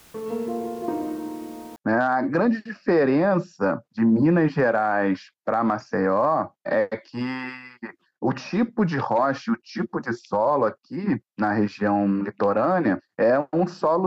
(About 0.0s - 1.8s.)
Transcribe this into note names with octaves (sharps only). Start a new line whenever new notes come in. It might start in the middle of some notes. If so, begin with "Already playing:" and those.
A3
A#3
F4
F4
F4
D#4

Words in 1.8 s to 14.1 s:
Né? A grande diferença de Minas Gerais para Maceió é que o tipo de rocha, o tipo de solo aqui na região litorânea é um solo